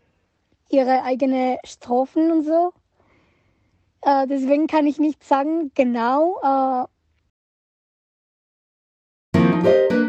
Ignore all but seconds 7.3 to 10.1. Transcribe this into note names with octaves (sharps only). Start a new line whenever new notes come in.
D#3 F3 A#3 C4 E4
F3 D#4
G4 A#4 C5 D5 D#5
A#3 D4 B4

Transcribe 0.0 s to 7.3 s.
ihre eigene Strophen und so. Äh, deswegen kann ich nicht sagen genau, äh,